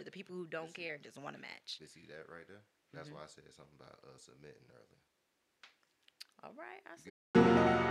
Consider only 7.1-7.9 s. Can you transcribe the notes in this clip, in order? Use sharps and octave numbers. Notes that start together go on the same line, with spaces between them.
F2 C3 F#3 A#3 F#4
F4
D#5
F#5